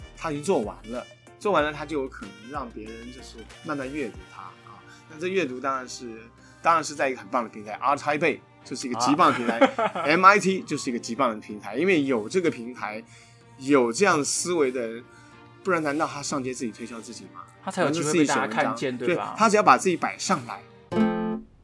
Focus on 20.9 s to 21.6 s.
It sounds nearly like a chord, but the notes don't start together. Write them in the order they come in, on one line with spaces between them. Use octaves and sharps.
F3 A3 C4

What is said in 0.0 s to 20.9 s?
他已经做完了，做完了他就有可能让别人就是慢慢阅读他啊。那这阅读当然是 当然是在一个很棒的平台，ART TAIPEI。就是一个极棒的平台，啊，MIT 就是一个极棒的平台，因为有这个平台，有这样思维的人，不然难道他上街自己推销自己吗？他才有机会被大家看见，对吧？他只要把自己摆上来，